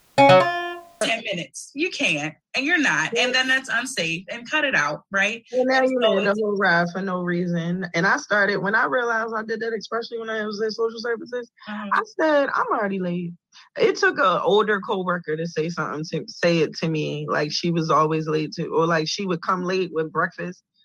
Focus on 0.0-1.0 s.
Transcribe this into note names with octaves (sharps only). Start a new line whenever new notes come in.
C#4
F#3
F4